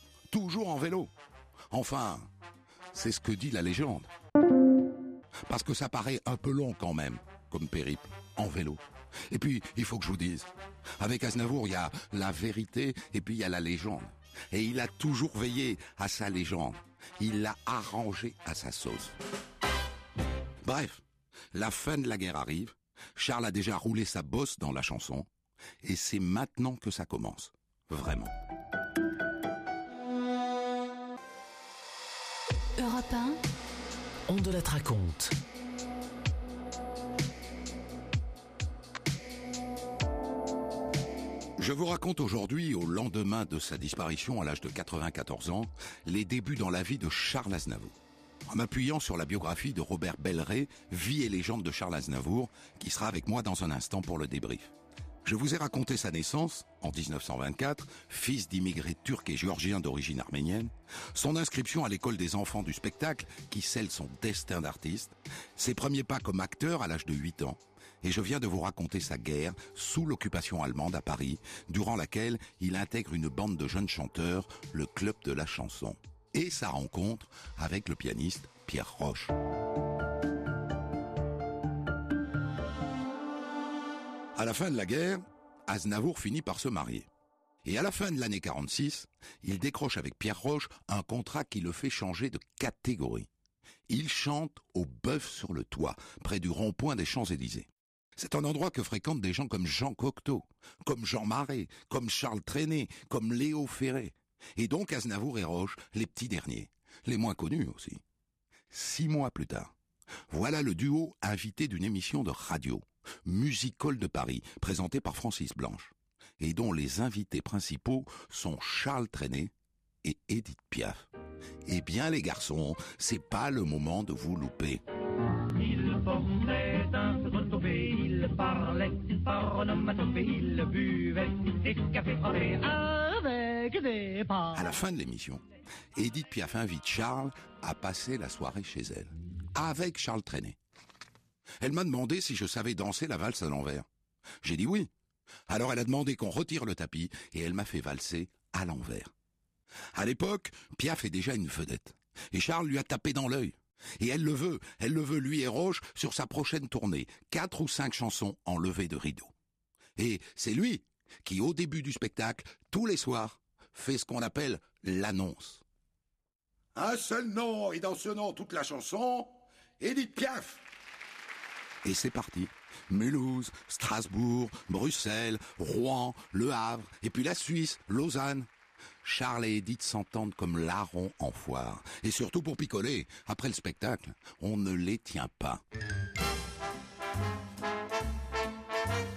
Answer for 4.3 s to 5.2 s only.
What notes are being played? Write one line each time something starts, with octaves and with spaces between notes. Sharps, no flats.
D4
F4
C4